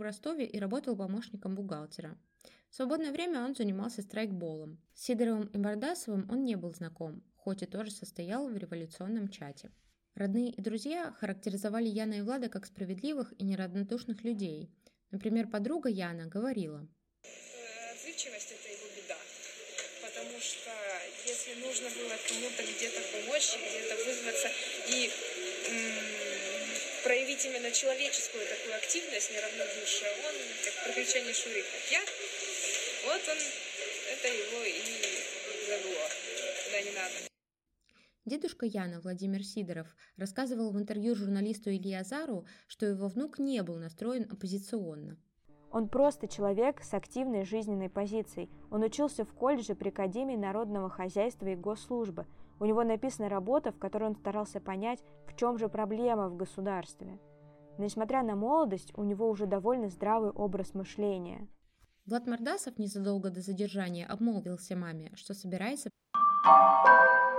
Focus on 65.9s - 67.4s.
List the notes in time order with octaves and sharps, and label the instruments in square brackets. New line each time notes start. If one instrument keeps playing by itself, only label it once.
[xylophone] D6
E5 G5 A#5 C#6 D6
C5 B5 G6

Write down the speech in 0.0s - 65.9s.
в Ростове и работал помощником бухгалтера. В свободное время он занимался страйкболом. С Сидоровым и Мордасовым он не был знаком, хоть и тоже состоял в революционном чате. Родные и друзья характеризовали Яна и Влада как справедливых и неравнодушных людей. Например, подруга Яна говорила. Отзывчивость– это его беда потому что если нужно было кому-то где-то помочь, где-то вызваться и проявить именно человеческую такую активность, неравнодушие, он как приключение Шурик, как я, вот он, это его и завело, куда не надо. Дедушка Яна Владимир Сидоров рассказывал в интервью журналисту Илье Азару, что его внук не был настроен оппозиционно. Он просто человек с активной жизненной позицией. Он учился в колледже при Академии народного хозяйства и госслужбы. У него написана работа, в которой он старался понять, в чем же проблема в государстве. Но, несмотря на молодость, у него уже довольно здравый образ мышления. Влад Мордасов незадолго до задержания обмолвился маме, что собирается